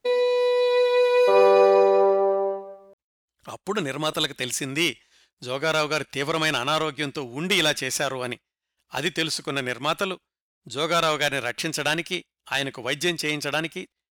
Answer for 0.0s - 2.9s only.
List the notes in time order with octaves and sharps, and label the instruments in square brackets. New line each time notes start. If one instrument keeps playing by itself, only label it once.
[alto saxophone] B4
[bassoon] G3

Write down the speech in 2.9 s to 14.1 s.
అప్పుడు నిర్మాతలకు తెలిసింది జోగారావు గారు తీవ్రమైన అనారోగ్యంతో ఉండి ఇలా చేశారు అని. అది తెలుసుకున్న నిర్మాతలు జోగారావు గారిని రక్షించడానికి ఆయనకు వైద్యం చేయించడానికి